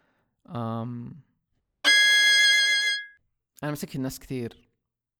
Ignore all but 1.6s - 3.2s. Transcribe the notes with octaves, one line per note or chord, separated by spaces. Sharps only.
G#6 C7